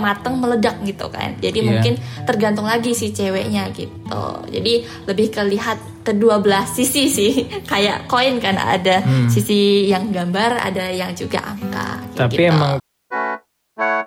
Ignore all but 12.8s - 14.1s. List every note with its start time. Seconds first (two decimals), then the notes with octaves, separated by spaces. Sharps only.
13.11 A3 C#4 F#4 B4
13.78 A3 E4 C#5 F#5